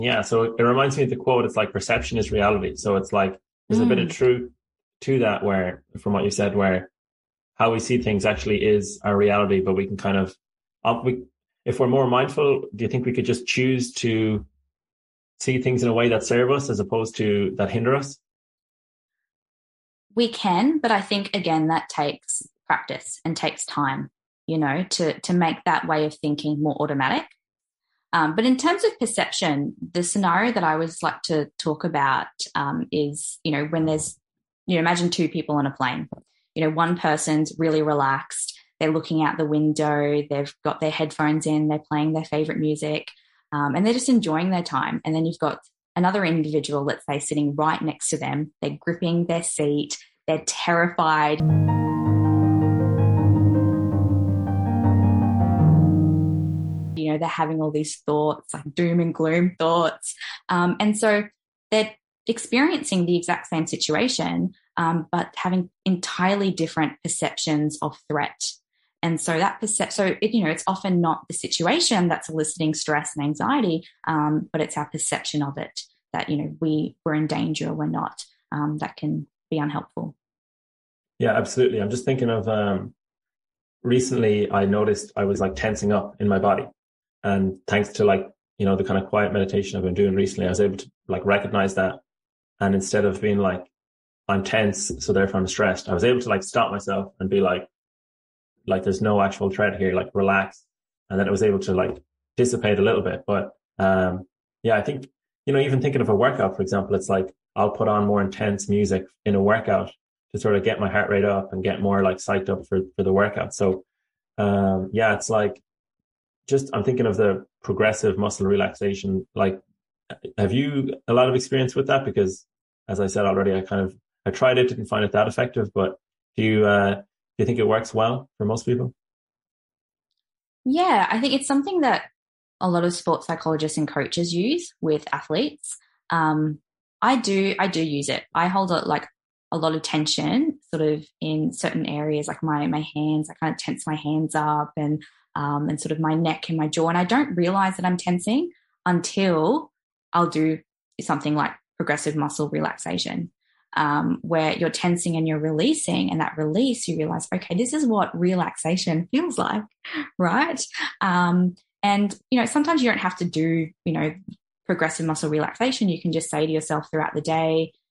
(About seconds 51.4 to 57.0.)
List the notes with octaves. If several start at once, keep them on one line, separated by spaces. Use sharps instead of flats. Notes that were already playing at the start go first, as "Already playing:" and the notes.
Already playing: D#3 A#3 D#5
G#2 G#5
A#3 A#5
A#3 C6
G#2 A#5
A#3 G5
G3 D#5
G#2 A#4
G#2 C5
G#2 G#5
G2 A#5
G#3 A#5
G2 C5
G#3
G2
G2
G3
G2 G5
A#3 G#5
G2 A#5
G3 G#5
G2 G5
F2 F5
D#3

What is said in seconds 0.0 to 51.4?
Yeah. So it reminds me of the quote. It's like perception is reality. So it's like there's mm. a bit of mm. truth to that, where from what you said, where how we see things actually is our reality, but we can kind of um, we if we're more mindful, do you think we could just choose to see things in a way that serve us as opposed to that hinder us? We can, but I think again that takes practice and takes time, you know, to to make that way of thinking more automatic. Um, but in terms of perception, the scenario that I always like to talk about um, is, you know, when there's, you know, imagine two people on a plane. You know, one person's really relaxed they're looking out the window, they've got their headphones in, they're playing their favorite music, um, and they're just enjoying their time. And then you've got another individual, let's say, sitting right next to them, they're gripping their seat, they're terrified,